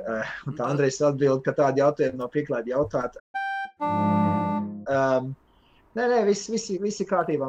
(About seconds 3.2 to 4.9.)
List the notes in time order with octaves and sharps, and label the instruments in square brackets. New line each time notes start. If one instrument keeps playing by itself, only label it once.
[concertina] G5
[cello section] G#2 F3 [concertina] D4